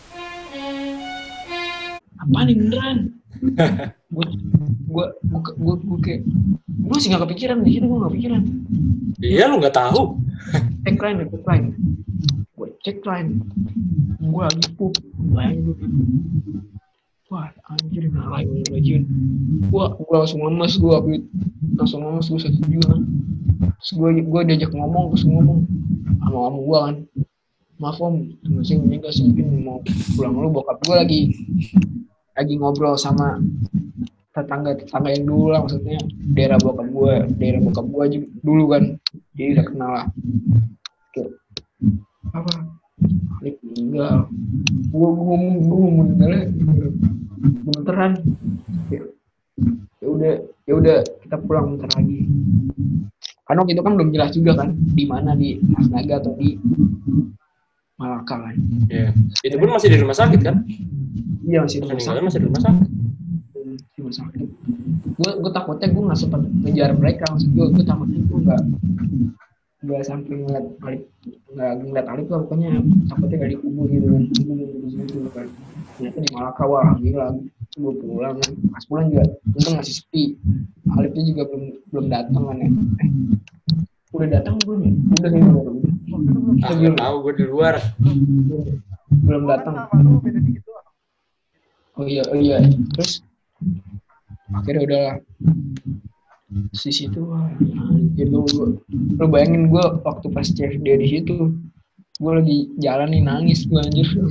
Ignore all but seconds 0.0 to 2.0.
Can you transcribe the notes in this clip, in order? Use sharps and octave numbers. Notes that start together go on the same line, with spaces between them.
F4
C#4
F#5
F4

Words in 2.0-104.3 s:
Apa nih beneran gue gue gue gue gue kayak gue sih gak kepikiran di situ gue gak kepikiran. Iya, lu nggak tahu. cek line cek line. Gue cek line. Gue lagi pup bayangin gue wah anjir lagi lagi. Gue gue langsung lemes gue langsung lemes gue sakit juga kan. Terus gue gue diajak ngomong terus ngomong. Sama om gue kan. Maaf om. Temen saya meninggal saya mungkin mau pulang lu bokap gue lagi lagi ngobrol sama tetangga tetangga yang dulu lah maksudnya daerah bokap gue daerah bokap gue aja dulu kan jadi udah kenal lah. Kayak, apa? Alif meninggal. Gue ngomong gue ngomong meninggalnya gemeteran ya ya udah ya udah kita pulang bentar lagi. Karena waktu itu kan belum jelas juga kan di mana di Asnaga atau di Malaka kan? Iya. Itu pun masih di rumah sakit kan? iya masih di rumah sakit. masih di rumah sakit. di rumah sakit. Gue gue takutnya gue nggak sempat ngejar mereka maksud gue gue takutnya gue nggak nggak sampai ngeliat Alif nggak ngeliat Alif lah pokoknya takutnya gak dikubur gitu kan di situ kan. Ternyata di Malaka wah alhamdulillah gue pulang kan. Pas pulang juga untung masih sepi. Alifnya juga belum belum datang kan ya. eh, udah datang belum ya? Udah nih udah udah Ah, nggak tahu gue di luar. belum datang. Lu oh iya oh iya. Terus? Akhirnya Terus di situ anjir gue lu bayangin gue waktu pas CFD di situ gue lagi jalan nih nangis gue anjir.